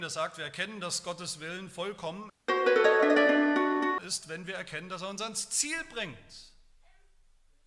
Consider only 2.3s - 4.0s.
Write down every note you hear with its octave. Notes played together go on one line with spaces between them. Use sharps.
F#4 C5
B4 C#5
A4
C#5 D#5
D4 E5
D#5
D5 E5
D4
F#4
F#4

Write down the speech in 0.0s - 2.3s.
der sagt, wir erkennen, dass Gottes Willen vollkommen